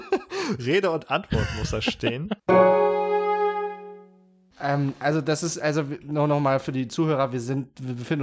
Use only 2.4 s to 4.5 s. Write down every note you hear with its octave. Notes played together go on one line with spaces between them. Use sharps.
F#3 G#4 F#5